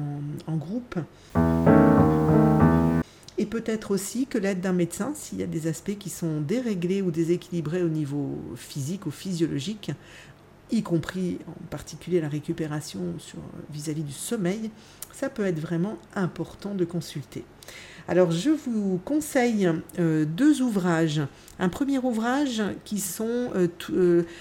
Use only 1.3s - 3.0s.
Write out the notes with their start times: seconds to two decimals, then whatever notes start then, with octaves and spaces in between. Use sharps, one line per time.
1.35 E2
1.66 D#3 A3 C#4
1.98 D#2
2.28 D#3
2.34 A3
2.60 E2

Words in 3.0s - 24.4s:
Et peut-être aussi que l'aide d'un médecin, s'il y a des aspects qui sont déréglés ou déséquilibrés au niveau physique ou physiologique, y compris en particulier la récupération vis-à-vis du sommeil, ça peut être vraiment important de consulter. Alors je vous conseille euh, deux ouvrages. Un premier ouvrage qui sont euh, euh,